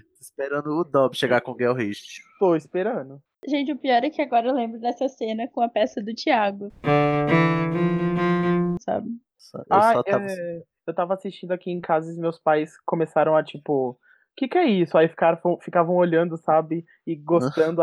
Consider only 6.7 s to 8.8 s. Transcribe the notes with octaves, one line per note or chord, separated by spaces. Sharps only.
D3
E3
F3
F3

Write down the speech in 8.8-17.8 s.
sabe? Eu ah, só tava- é, eu tava assistindo aqui em casa e meus pais começaram a, tipo, que que é isso? Aí ficaram, ficavam olhando, sabe? E gostando.